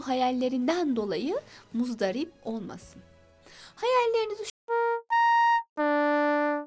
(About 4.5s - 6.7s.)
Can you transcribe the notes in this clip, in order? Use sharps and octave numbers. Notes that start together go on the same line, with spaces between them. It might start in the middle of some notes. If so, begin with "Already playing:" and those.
A#4
A#5
D4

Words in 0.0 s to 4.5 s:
bu hayallerinden dolayı muzdarip olmasın. Hayallerinizi